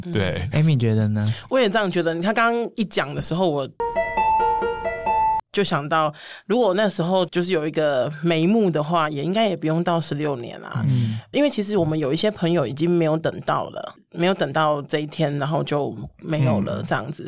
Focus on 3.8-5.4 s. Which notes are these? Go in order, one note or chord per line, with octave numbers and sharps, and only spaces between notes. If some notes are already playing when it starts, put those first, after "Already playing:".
Already playing: A#4
E5
A5
A#4
A#4
E5
A5